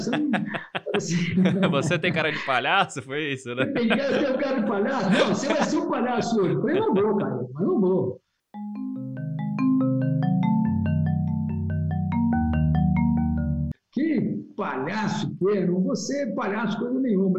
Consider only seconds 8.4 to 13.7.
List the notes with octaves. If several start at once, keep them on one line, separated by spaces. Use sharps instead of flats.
G#3
C4
C3
D#3
G#3
C4
C3
D#3
F#3
A3
F#2
D#3
F#3
A3
F#2
D#3
F#3
A#3
D#2
D#3
F#3
A#3
D#2
D3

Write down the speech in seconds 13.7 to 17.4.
Que palhaço que é? Não vou ser palhaço coisa nenhuma.